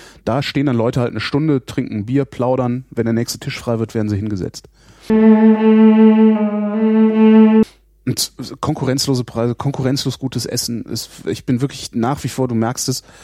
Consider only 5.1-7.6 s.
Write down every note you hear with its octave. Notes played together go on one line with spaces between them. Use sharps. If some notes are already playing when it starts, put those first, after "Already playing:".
Already playing: A3
A3
G#3
A3
A3